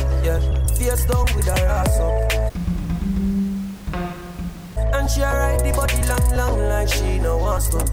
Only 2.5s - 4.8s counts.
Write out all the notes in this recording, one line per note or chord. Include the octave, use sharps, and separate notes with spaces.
F3
F3
D3
F3
G3
G3
D#3
F3
F3